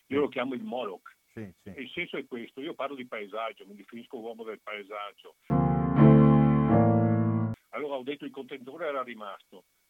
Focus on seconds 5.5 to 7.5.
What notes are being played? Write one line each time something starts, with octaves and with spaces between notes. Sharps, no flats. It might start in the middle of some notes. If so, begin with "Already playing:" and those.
Already playing: D2 C3 F3 A#3
D2 D3 A3 C4 E4
A2 E3 A#3 D4